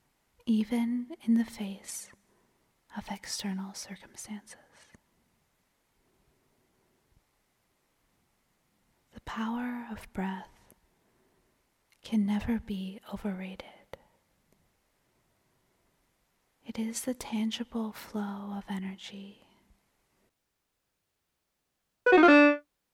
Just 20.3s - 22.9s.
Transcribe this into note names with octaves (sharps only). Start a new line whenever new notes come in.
B4
F#4
D#4
F4
D4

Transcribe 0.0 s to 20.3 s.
even in the face of external circumstances. The power of breath can never be overrated. It is the tangible flow of energy,